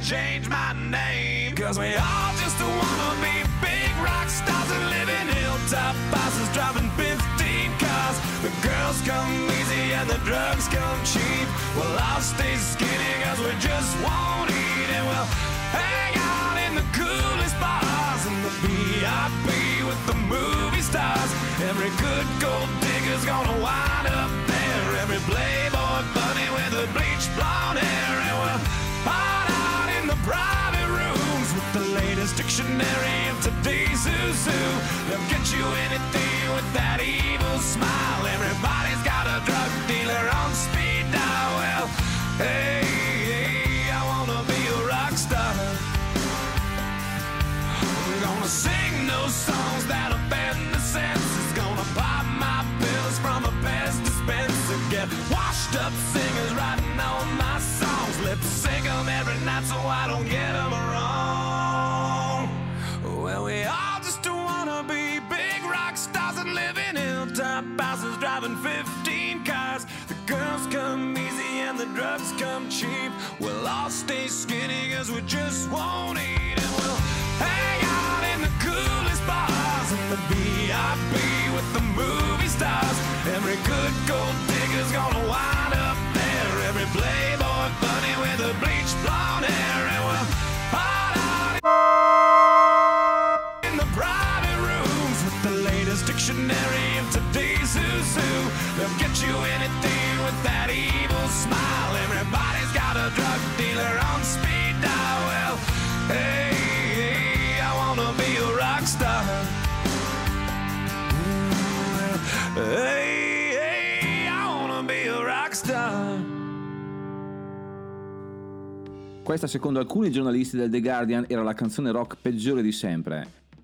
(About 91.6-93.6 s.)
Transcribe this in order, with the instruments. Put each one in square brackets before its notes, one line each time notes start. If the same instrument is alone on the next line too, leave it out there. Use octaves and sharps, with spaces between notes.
[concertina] D#4 E5 [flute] C6